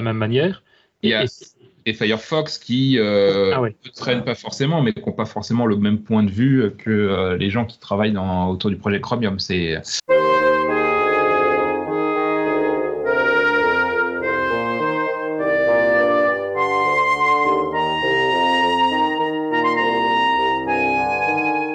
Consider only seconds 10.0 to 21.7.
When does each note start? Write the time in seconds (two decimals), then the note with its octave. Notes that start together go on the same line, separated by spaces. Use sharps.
10.09 D#2 C5
10.38 D#2
10.68 D#3 G#4
10.98 D2
11.27 F2
11.56 D#3
11.86 D#3 G#4
12.15 D#3
12.44 D2
12.74 D2
13.03 C3 A#4
13.32 D2
13.62 F2
13.91 F2
14.20 C2 C5
14.51 A#2
14.79 D#3
15.08 D#3
15.38 C2 D5
15.67 A#2
15.97 G2
16.26 G2
16.55 D3 C6
16.85 D2
17.14 D3
17.44 D#2
17.73 D#3 A#5
18.02 C2
18.32 F2
18.62 F2
18.91 D#3
19.20 D#3
19.49 A#2 A#5
19.63 C6
19.76 C2 A#5
20.08 C2
20.37 C2
20.67 G2 G#5
20.96 D3
21.26 D#3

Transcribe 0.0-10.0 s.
même manière. Et, et, Firefox qui euh, ah ne traîne pas forcément, mais qui n'ont pas forcément le même point de vue que euh, les gens qui travaillent dans, autour du projet Chromium. C'est